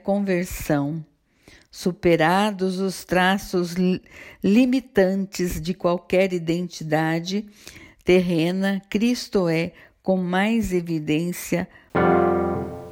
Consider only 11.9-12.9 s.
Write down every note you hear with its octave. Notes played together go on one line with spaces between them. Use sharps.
F2 G3 F4 F#5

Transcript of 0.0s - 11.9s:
conversão. Superados os traços limitantes de qualquer identidade terrena, Cristo é, com mais evidência,